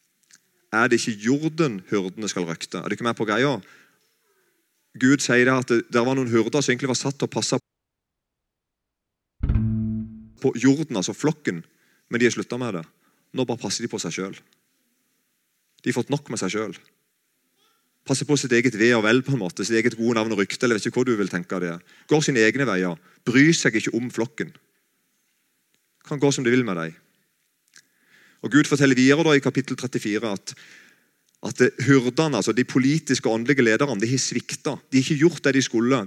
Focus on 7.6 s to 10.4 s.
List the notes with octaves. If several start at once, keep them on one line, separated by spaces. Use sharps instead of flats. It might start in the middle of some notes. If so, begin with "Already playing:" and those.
C#3
B2
A2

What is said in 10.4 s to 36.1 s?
på jorden, altså flokken. Men de har slutta med det. Nå bare passer de på seg sjøl. De har fått nok med seg sjøl. Passer på sitt eget ve og vel, på en måte, sitt eget gode navn og rykte. eller vet ikke hva du vil tenke av det. Går sine egne veier. Bryr seg ikke om flokken. Kan gå som de vil med deg. Og Gud forteller videre da i kapittel 34 at, at hyrdene, altså de politiske og åndelige lederne, de har svikta. De har ikke gjort det de skulle.